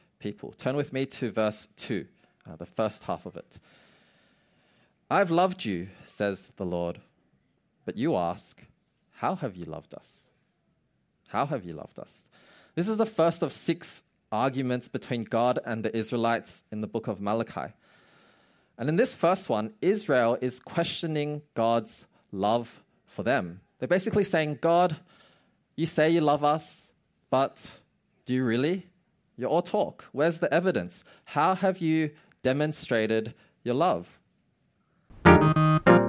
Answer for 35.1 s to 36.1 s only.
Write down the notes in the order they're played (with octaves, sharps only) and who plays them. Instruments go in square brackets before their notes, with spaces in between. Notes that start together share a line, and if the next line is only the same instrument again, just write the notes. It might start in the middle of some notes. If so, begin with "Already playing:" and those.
[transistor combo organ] F2 F3 [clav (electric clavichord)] D3 G#3 D#4 G4
[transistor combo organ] D#3
D#3
[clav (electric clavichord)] A#2 G3 C4 [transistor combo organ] F3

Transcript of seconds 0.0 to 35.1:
people? Turn with me to verse 2, uh, the first half of it. I've loved you, says the Lord, but you ask, How have you loved us? How have you loved us? This is the first of six arguments between God and the Israelites in the book of Malachi. And in this first one, Israel is questioning God's love for them. They're basically saying, God, you say you love us, but do you really? You're all talk. Where's the evidence? How have you demonstrated your love?